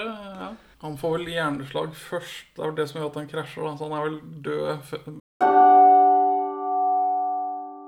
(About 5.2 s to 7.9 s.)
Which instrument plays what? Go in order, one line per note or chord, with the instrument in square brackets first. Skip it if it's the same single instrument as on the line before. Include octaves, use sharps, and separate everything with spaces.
[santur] D4 G4 F#5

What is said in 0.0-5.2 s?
Ja. Han får vel hjerneslag først. Det er vel det som gjør at han krasjer. Så han er vel død